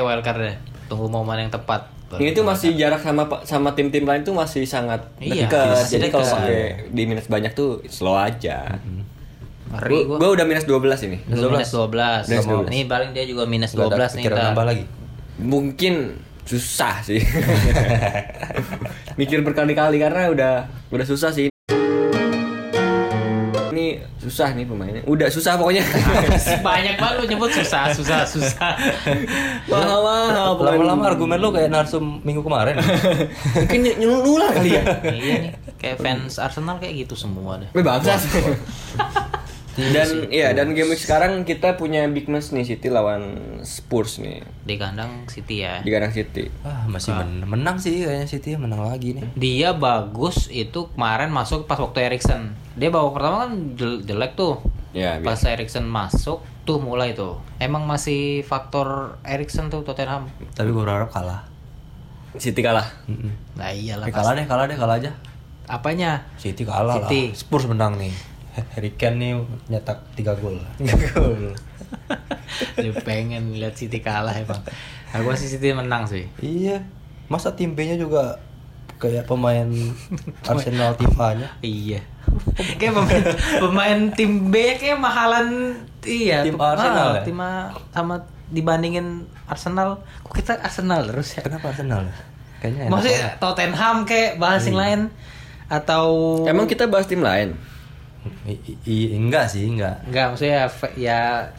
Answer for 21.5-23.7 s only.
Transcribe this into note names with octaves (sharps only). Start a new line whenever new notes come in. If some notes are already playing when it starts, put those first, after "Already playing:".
D#3 D4 G#4
A#3 D#5
D#5
F#3 F4 A#4
A2
C5 E5